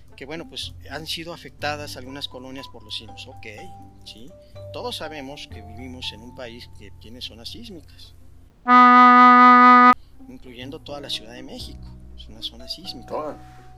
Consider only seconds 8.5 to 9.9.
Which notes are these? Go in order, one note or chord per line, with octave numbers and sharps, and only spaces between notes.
B3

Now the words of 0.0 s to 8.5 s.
que bueno, pues han sido afectadas algunas colonias por los sismos. Ok, sí. Todos sabemos que vivimos en un país que tiene zonas sísmicas,